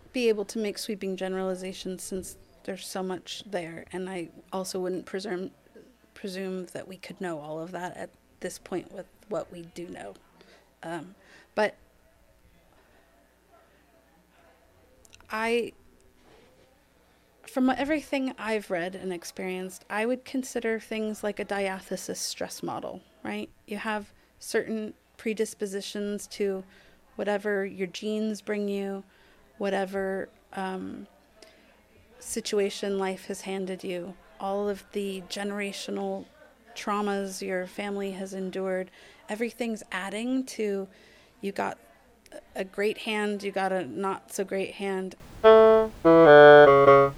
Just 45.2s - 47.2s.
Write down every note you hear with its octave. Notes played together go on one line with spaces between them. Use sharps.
A3
E3
D3
C#3
C#3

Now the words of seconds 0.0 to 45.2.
be able to make sweeping generalizations since there's so much there, and I also wouldn't presume presume that we could know all of that at this point with what we do know. Um, but I from everything I've read and experienced, I would consider things like a diathesis stress model, right? You have certain predispositions to whatever your genes bring you, whatever um, situation life has handed you, all of the generational traumas your family has endured, everything's adding to you got a great hand, you got a not so great hand.